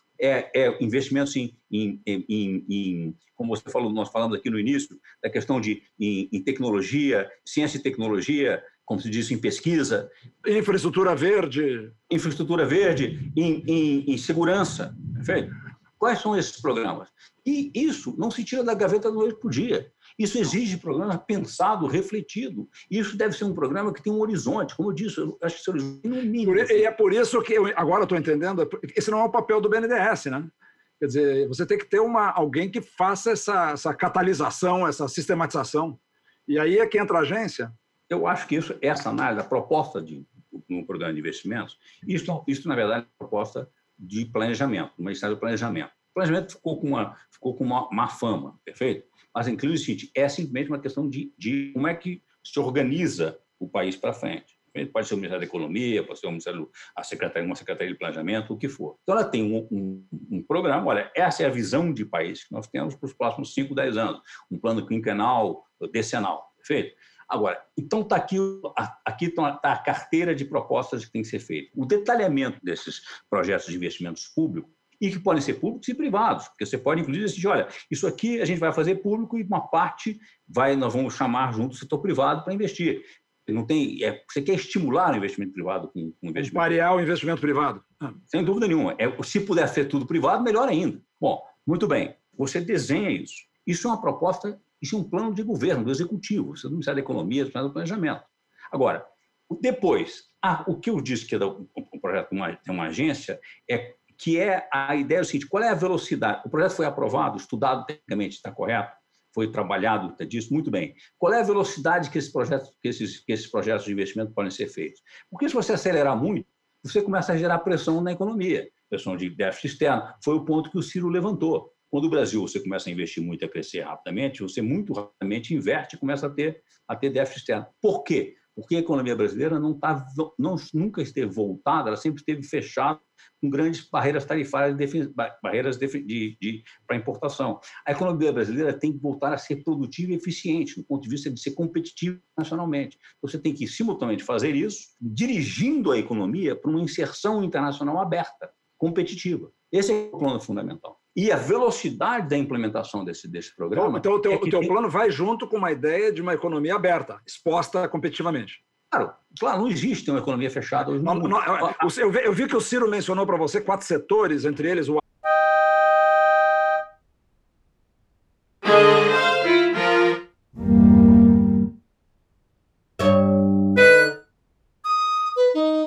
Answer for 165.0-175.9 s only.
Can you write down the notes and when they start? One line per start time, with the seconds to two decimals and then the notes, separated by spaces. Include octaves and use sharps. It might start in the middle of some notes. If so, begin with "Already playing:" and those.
165.25 D#5 G5
168.65 D3 G#3 G#4 D#5
169.12 C5 F5
169.44 E4 F4
169.74 F3 F4 A#4
170.58 G1 E2 G2 G3 A#3
172.99 G2 C#5 E5
173.77 D3 D#4 B4 F#6
174.84 D#6
175.36 B4
175.54 D#4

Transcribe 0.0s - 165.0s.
é, investimentos em, em, em, em, como você falou, nós falamos aqui no início, da questão de em, tecnologia, ciência e tecnologia, como se diz, em pesquisa. Infraestrutura verde. Infraestrutura verde, em, segurança. Perfeito? Quais são esses programas? E isso não se tira da gaveta do noite para o dia. Isso exige programa pensado, refletido. Isso deve ser um programa que tem um horizonte. Como eu disse, eu acho que esse horizonte no mínimo. E é por isso que, eu, agora estou entendendo, esse não é o papel do BNDES, né? Quer dizer, você tem que ter uma, alguém que faça essa, essa catalisação, essa sistematização. E aí é que entra a agência. Eu acho que isso, essa análise, a proposta de um programa de investimentos, isso, isso na verdade, é uma proposta de planejamento, uma estratégia de planejamento. Planejamento ficou com uma, ficou com uma má fama, perfeito? Mas, inclusive, o seguinte, é simplesmente uma questão de, de como é que se organiza o país para frente. Pode ser o Ministério da Economia, pode ser o Ministério, a Secretaria, uma Secretaria de Planejamento, o que for. Então, ela tem um, um, um programa, olha, essa é a visão de país que nós temos para os próximos 5, 10 anos, um plano quinquenal, decenal, perfeito? Agora, então está aqui, aqui está a carteira de propostas que tem que ser feita. O detalhamento desses projetos de investimentos públicos e que podem ser públicos e privados, porque você pode, inclusive, decidir, olha, isso aqui a gente vai fazer público e uma parte vai, nós vamos chamar junto o setor privado para investir. Não tem, é, você quer estimular o investimento privado com, com investimento Variar o investimento privado. Ah. Sem dúvida nenhuma. É, se puder ser tudo privado, melhor ainda. Bom, muito bem. Você desenha isso. Isso é uma proposta, isso é um plano de governo, do executivo, você não precisa da economia, do planejamento. Agora, depois, ah, o que eu disse que é um projeto de uma, uma agência é que é a ideia do seguinte: qual é a velocidade? O projeto foi aprovado, estudado tecnicamente, está correto? Foi trabalhado, está disso muito bem. Qual é a velocidade que esses projetos, que esses, que esses projetos de investimento podem ser feitos? Porque se você acelerar muito, você começa a gerar pressão na economia, pressão de déficit externo. Foi o ponto que o Ciro levantou. Quando o Brasil você começa a investir muito e a crescer rapidamente, você muito rapidamente inverte e começa a ter, a ter déficit externo. Por quê? Porque a economia brasileira não tá, não, nunca esteve voltada, ela sempre esteve fechada com grandes barreiras tarifárias, barreiras de, de, de para importação. A economia brasileira tem que voltar a ser produtiva e eficiente, do ponto de vista de ser competitiva nacionalmente. Você tem que, simultaneamente, fazer isso, dirigindo a economia para uma inserção internacional aberta, competitiva. Esse é o plano fundamental. E a velocidade da implementação desse, desse programa. Então, o teu, é o teu tem... plano vai junto com uma ideia de uma economia aberta, exposta competitivamente. Claro, claro, não existe uma economia fechada. Não, não, eu, vi, eu, vi, que o Ciro mencionou para você quatro setores, entre eles o